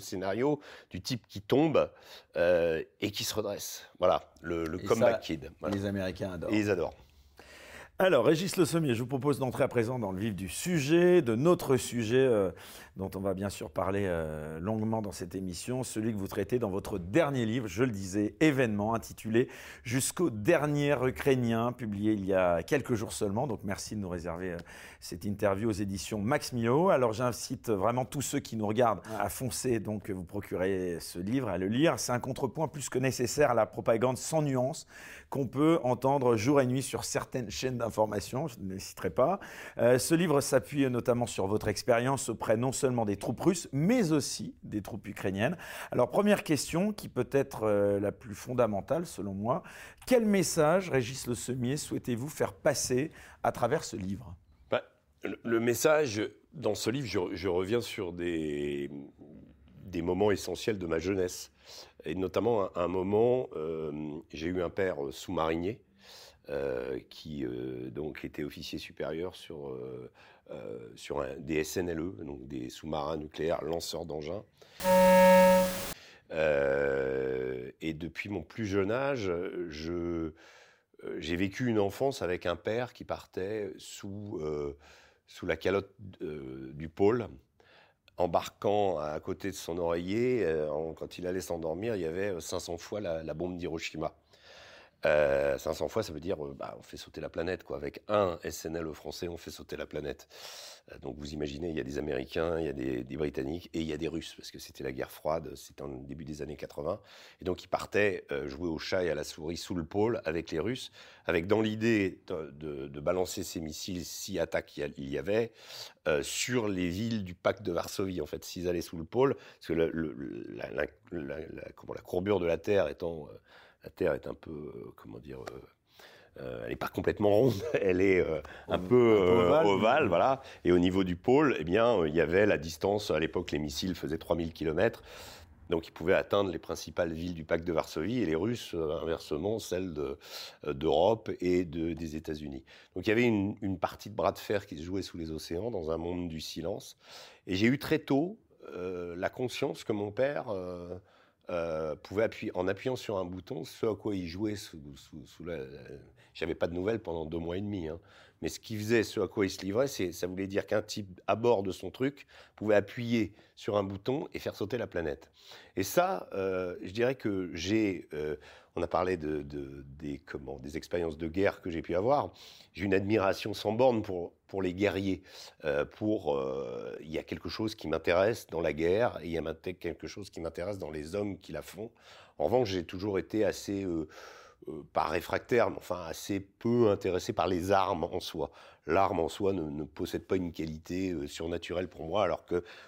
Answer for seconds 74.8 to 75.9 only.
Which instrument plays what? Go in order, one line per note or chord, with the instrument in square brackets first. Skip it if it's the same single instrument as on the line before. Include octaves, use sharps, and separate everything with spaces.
[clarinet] F#3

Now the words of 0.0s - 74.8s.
scénario du type qui tombe euh, et qui se redresse. Voilà, le, le comeback kid. Les Américains adorent. Et ils adorent. Alors, Régis Le Sommier, je vous propose d'entrer à présent dans le vif du sujet, de notre sujet, euh, dont on va bien sûr parler euh, longuement dans cette émission, celui que vous traitez dans votre dernier livre, je le disais, événement, intitulé Jusqu'au dernier Ukrainien, publié il y a quelques jours seulement. Donc, merci de nous réserver euh, cette interview aux éditions Max Mio. Alors, j'incite vraiment tous ceux qui nous regardent à foncer, donc, vous procurer ce livre, à le lire. C'est un contrepoint plus que nécessaire à la propagande sans nuance qu'on peut entendre jour et nuit sur certaines chaînes informations, je ne citerai pas. Euh, ce livre s'appuie notamment sur votre expérience auprès non seulement des troupes russes, mais aussi des troupes ukrainiennes. Alors première question, qui peut être euh, la plus fondamentale selon moi, quel message, Régis Le Semier, souhaitez-vous faire passer à travers ce livre? Bah, le, message, dans ce livre, je, reviens sur des, des moments essentiels de ma jeunesse. Et notamment un, moment, euh, j'ai eu un père sous-marinier euh, qui euh, donc était officier supérieur sur euh, sur des SNLE, donc des sous-marins nucléaires lanceurs d'engins.